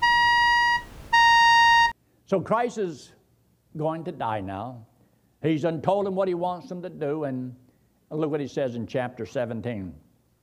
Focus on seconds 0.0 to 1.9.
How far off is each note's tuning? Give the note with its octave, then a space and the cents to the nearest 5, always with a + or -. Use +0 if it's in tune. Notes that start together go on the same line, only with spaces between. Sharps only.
A#5 +40
A#5 +0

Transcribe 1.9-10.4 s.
So Christ is going to die now. He's told him what he wants them to do, and Look what he says in chapter 17.